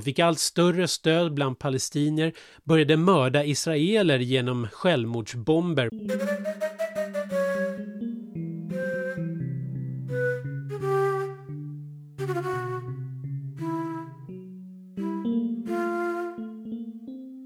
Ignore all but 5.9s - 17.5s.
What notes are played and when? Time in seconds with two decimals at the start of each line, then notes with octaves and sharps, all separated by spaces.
5.92 A3
5.99 G#3
6.05 G3
6.09 C5
6.14 G#3
6.19 C#5
6.26 D5
6.45 D#5
6.61 D#5
6.79 E5
6.96 G3 D#5
7.14 D5
7.31 F#3 C#5
7.55 G3
7.78 G#3
8.01 A#3
8.35 E3
8.71 F#3 C5
8.83 G3
8.94 F#3
9.17 E3
9.40 C3
9.75 C3
10.10 C3 B4
10.45 C#3
10.70 G#4
10.80 C#3 G4
11.49 D3
12.18 C#3 G4
12.27 F#4
12.34 F4
12.43 F#4
12.53 B2
12.88 C3
13.24 C#3
13.59 D#3 E4
14.29 F#3
14.97 G3 E4
15.25 A#3
15.32 A3
15.67 A3 F4
16.38 A3
16.65 A3
16.72 A#3
17.08 C4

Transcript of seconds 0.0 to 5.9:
fick allt större stöd bland palestinier, började mörda israeler genom självmordsbomber